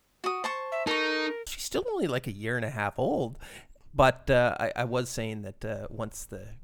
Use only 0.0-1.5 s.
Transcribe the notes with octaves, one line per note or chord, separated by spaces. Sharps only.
F#4 D#6
C5 A5 C#6
E5
D#4 A4 A#4 C#6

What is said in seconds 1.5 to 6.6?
She's still only like a year and a half old. But uh, I, I was saying that uh, once the,